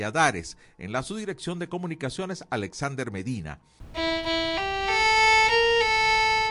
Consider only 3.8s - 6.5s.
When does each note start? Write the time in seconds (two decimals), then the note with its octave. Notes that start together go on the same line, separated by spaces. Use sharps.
3.95 E4
4.26 E4
4.57 G4
4.88 A4
5.50 A#4
5.81 A4